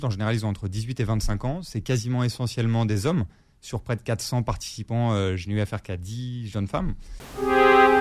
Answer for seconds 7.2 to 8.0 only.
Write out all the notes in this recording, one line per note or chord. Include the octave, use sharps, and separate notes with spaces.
C4 G4 G#4